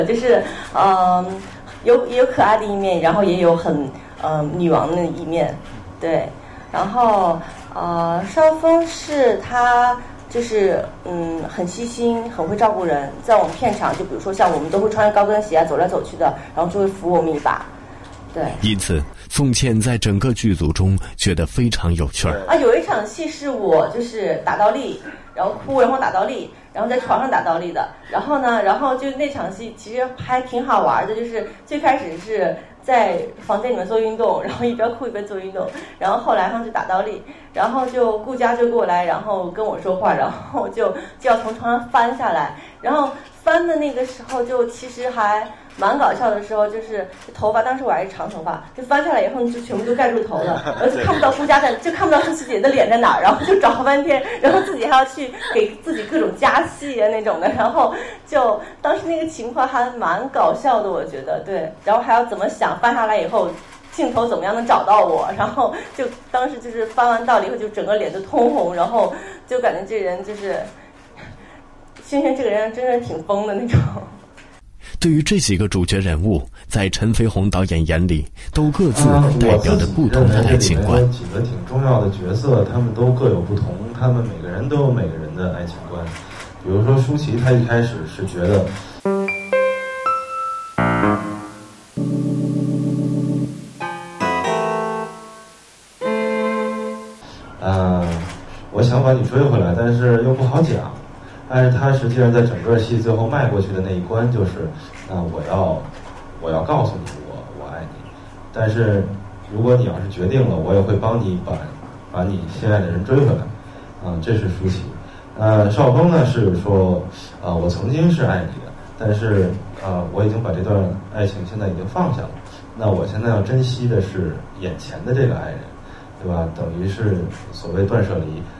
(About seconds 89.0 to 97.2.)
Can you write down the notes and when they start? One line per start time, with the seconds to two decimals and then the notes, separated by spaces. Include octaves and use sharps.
89.05 G3
89.28 D7
89.53 C5
90.06 E6
90.78 A#1
91.03 G#2
91.97 C3 E3 G3 A3 C#4 D4
93.80 F3 G#5
94.21 F2 E4 F#4 B4 E5 B5 D#6
94.44 E3 A3 G4 A#4
96.02 A3 C5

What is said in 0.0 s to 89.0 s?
就是嗯有也有可爱的一面，然后也有很嗯女王的一面，对，然后。呃，邵峰是他就是嗯很细心，很会照顾人，在我们片场，就比如说像我们都会穿着高跟鞋啊走来走去的，然后就会扶我们一把，对。因此，宋茜在整个剧组中觉得非常有趣儿。啊，有一场戏是我就是打倒立，然后哭，然后打倒立，然后在床上打倒立的，然后呢，然后就那场戏其实还挺好玩的，就是最开始是。在房间里面做运动，然后一边哭一边做运动，然后后来他们就打倒立，然后就顾佳就过来，然后跟我说话，然后就就要从床上翻下来，然后翻的那个时候就其实还。蛮搞笑的时候，就是头发，当时我还是长头发，就翻下来以后就全部都盖住头了， 然后就看不到顾家在，就看不到舒淇姐的脸在哪儿，然后就找半天，然后自己还要去给自己各种加戏啊那种的，然后就当时那个情况还蛮搞笑的，我觉得对，然后还要怎么想翻下来以后镜头怎么样能找到我，然后就当时就是翻完到了以后就整个脸都通红，然后就感觉这人就是轩轩这个人真的挺疯的那种。对于这几个主角人物，在陈飞鸿导演眼里，都各自代表着不同的爱情观。几个挺重要的角色，他们都各有不同，他们每个人都有每个人的爱情观。比如说舒淇，她一开始是觉得，